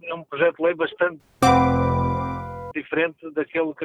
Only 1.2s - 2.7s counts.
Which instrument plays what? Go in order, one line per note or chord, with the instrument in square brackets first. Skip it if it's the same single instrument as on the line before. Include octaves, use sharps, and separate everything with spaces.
[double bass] F1 [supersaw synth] C4 D6 [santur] B4 F5 [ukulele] F#5